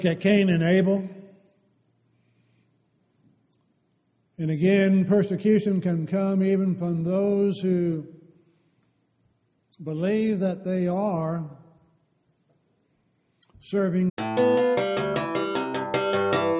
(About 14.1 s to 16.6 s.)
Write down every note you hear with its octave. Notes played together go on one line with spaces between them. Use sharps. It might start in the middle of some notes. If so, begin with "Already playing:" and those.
A2
B3
F4
G3
D2
E3
G3
C3
G2
G3
G2
E3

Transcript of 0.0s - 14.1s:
at Cain and Abel. And again, persecution can come even from those who believe that they are serving